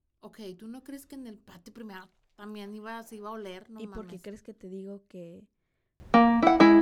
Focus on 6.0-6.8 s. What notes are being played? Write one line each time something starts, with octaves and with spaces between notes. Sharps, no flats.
A#3
E4 F#5
G#3 E4